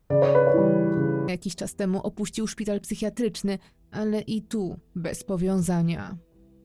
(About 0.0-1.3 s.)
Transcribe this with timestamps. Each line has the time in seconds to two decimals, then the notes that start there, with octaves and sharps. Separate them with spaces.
0.10 C#3 D5
0.22 C#5
0.35 B4
0.47 C#5
0.54 E3 G3
0.97 C#3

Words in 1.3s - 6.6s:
jakiś czas temu opuścił szpital psychiatryczny, ale i tu bez powiązania.